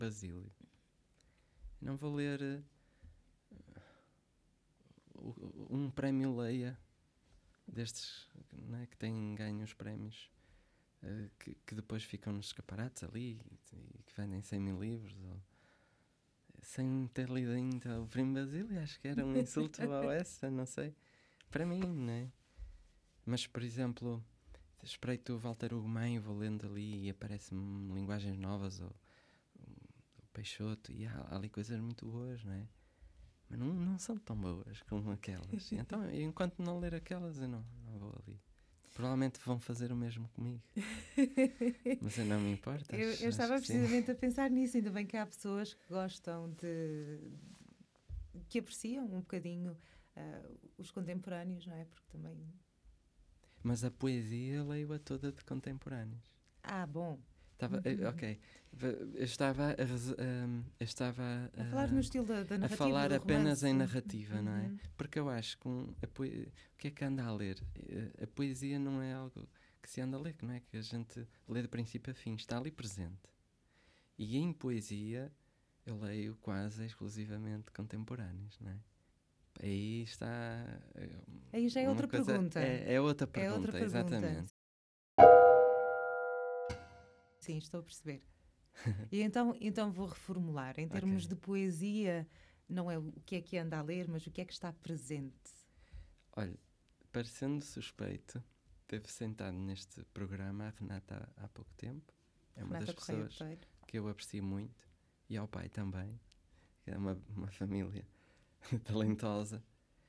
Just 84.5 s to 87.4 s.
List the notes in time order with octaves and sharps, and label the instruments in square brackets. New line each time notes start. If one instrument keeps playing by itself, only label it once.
[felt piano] B4 D#5 F5 G5